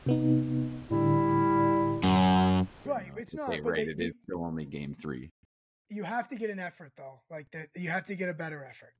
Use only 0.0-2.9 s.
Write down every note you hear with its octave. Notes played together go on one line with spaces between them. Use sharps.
C3 B3 D#4
A2 D3 G3 E4
F#2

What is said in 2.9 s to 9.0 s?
Right, it's not, but right. they- it is they- still only game three. you have to get an effort though. Like that, you have to get a better effort.